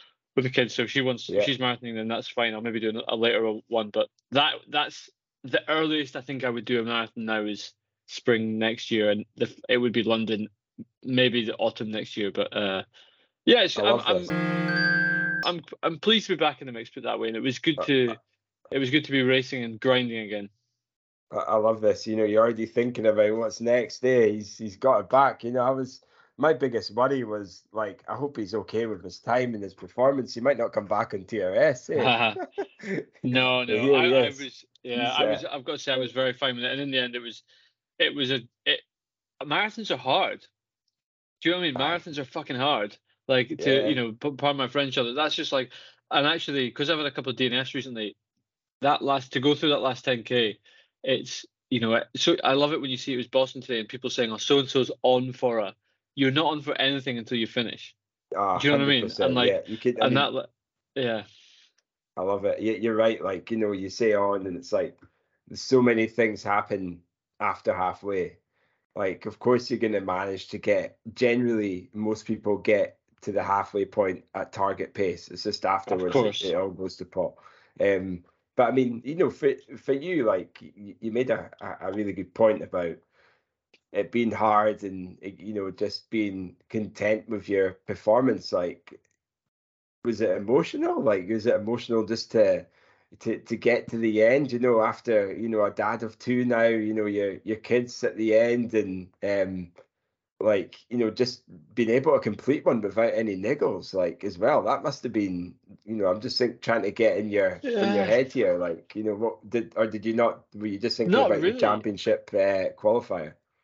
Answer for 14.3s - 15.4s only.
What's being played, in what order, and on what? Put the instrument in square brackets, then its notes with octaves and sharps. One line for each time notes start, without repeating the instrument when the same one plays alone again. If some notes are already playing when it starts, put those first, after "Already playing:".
Already playing: [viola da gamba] D#3 F3 [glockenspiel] G#6
[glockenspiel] G6
G#6
G6